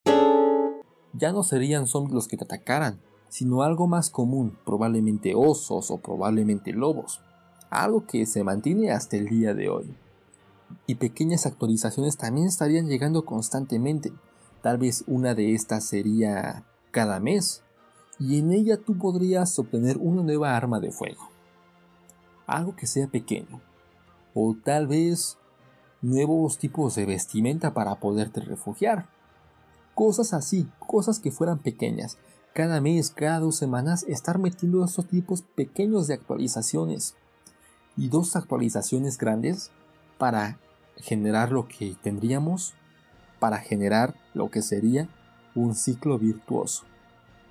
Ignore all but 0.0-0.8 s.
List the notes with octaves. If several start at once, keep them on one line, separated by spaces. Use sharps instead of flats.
C#4 D4 G#4 A4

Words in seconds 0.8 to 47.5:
Ya no serían zombies los que te atacaran, sino algo más común, probablemente osos o probablemente lobos, algo que se mantiene hasta el día de hoy. Y pequeñas actualizaciones también estarían llegando constantemente, tal vez una de estas sería cada mes, y en ella tú podrías obtener una nueva arma de fuego. Algo que sea pequeño, o tal vez nuevos tipos de vestimenta para poderte refugiar. Cosas así, cosas que fueran pequeñas. Cada mes, cada dos semanas, estar metiendo estos tipos pequeños de actualizaciones. Y dos actualizaciones grandes para generar lo que tendríamos, para generar lo que sería un ciclo virtuoso.